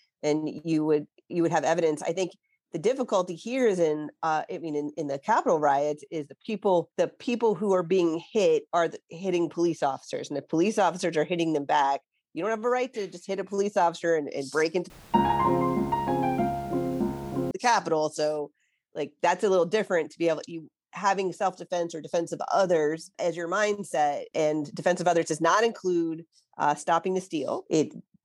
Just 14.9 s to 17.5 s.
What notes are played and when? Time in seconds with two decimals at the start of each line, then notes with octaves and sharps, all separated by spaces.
15.14 C#2 A#5
15.25 G#5
15.29 A#5
15.39 C6
15.44 C#3 F3 C4 A#5
15.61 C6
15.76 C#2
15.92 A#5
16.07 C#3 F3 C4 G#5
16.23 G5
16.38 C#2 F5
16.70 C#3 F3 C4
17.01 C#2
17.32 C#3 F3 C4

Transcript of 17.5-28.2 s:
the Capitol. So, like that's a little different to be able you having self-defense or defense of others as your mindset and defense of others does not include uh, stopping the steal it